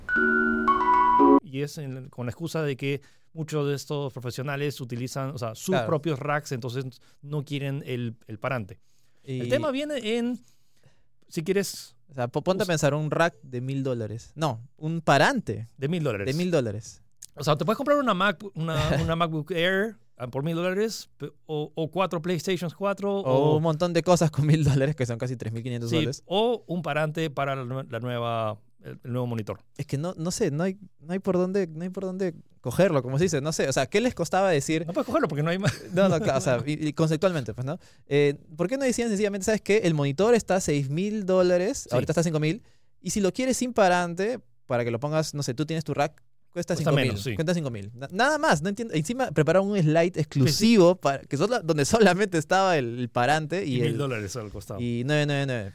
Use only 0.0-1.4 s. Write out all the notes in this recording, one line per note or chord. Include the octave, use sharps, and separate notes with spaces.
F#6
A#3 D#4 F#4 F6
C#6
B5
C#6
C#4 F4 G#4